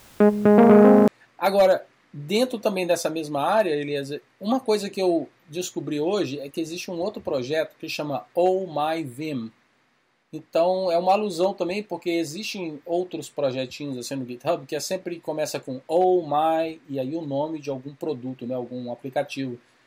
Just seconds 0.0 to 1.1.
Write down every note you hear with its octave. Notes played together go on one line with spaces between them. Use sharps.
G#3
G#3
A#3
G#3
C4